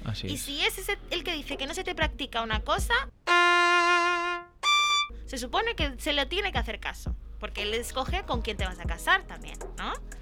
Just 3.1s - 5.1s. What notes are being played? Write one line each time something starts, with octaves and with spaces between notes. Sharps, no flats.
F4
D6